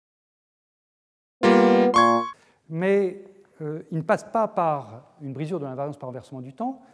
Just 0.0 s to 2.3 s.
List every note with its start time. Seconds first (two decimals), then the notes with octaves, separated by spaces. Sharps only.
1.43 G3 A#3 B3 F4
1.94 A#2 C6 C#6 G#6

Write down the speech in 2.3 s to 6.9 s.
mais euh, ils ne passent pas par une brisure de l'invariance par renversement du temps.